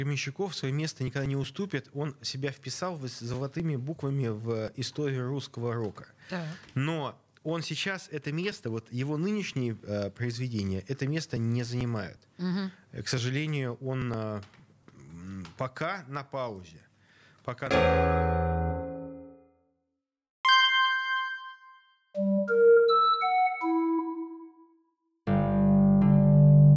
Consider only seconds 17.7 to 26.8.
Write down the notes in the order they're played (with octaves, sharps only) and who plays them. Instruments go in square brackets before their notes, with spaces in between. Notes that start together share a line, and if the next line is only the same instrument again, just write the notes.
[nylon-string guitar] E2 C#5 [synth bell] C#4 A4 C5
[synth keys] C6 G6
[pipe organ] G3
A#4
E6
F#5
E4
[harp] G1
D3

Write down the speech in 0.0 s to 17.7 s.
Гременщиков свое место никогда не уступит. Он себя вписал в- золотыми буквами в историю русского рока. Но он сейчас это место, вот его нынешние э, произведения, это место не занимают. Э, К сожалению, он э, пока на паузе. Пока